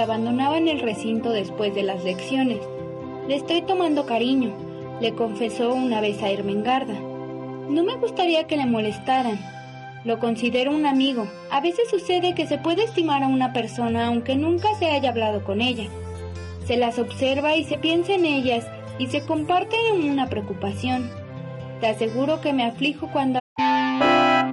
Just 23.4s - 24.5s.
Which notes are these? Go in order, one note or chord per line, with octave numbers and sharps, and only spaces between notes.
C3 A5
D4 F4 E5 F5 G5 G#5 B5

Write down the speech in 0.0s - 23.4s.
abandonaban el recinto después de las lecciones. Le estoy tomando cariño, le confesó una vez a Ermengarda. No me gustaría que le molestaran. Lo considero un amigo. A veces sucede que se puede estimar a una persona aunque nunca se haya hablado con ella. Se las observa y se piensa en ellas y se comparte en una preocupación. Te aseguro que me aflijo cuando